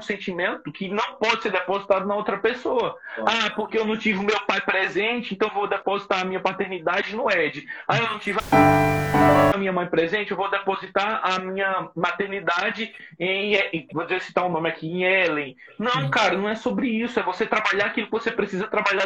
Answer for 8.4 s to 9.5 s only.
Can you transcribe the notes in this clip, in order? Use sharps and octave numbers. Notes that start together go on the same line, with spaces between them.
G2 D3 E5 G5
G2 D3 F#5
E5
D5
C#5 E5